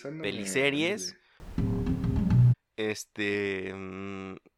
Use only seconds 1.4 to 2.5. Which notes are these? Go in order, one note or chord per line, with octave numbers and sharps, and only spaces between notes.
D1
D3 C4
D1 C2
F#3 G#3
B2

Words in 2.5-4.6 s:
Este... Mm,